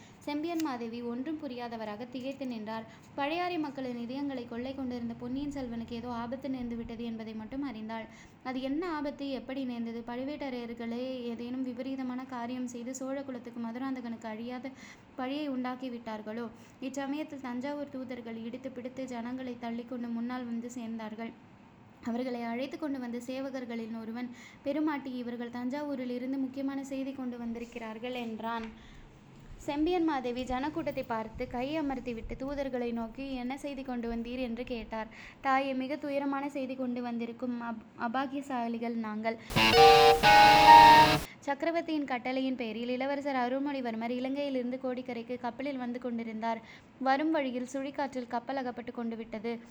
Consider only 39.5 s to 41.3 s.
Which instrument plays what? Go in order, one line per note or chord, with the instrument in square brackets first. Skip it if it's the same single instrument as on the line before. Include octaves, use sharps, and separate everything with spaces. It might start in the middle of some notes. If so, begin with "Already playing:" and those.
[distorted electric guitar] A2
[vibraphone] A#4 G5 [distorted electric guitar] D5 F#5
[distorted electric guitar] D3 D#4 [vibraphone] G#5 [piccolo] F#6
[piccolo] A#5